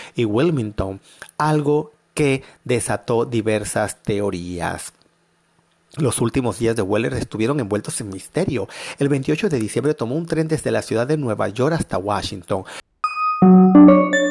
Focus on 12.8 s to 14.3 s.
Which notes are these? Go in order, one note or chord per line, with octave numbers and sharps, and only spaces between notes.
D#6
F#3
D4
C#5
A6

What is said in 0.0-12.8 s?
y Wilmington, algo que desató diversas teorías. Los últimos días de Weller estuvieron envueltos en misterio. El 28 de diciembre tomó un tren desde la ciudad de Nueva York hasta Washington.